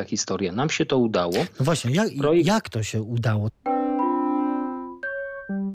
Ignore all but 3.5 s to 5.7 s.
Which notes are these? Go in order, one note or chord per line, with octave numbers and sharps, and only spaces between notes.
C4 D4 B4 G5
F4 B5
C#5 G6
G3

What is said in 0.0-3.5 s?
historia. Nam się to udało. No właśnie, jak, Projekt... jak to się udało?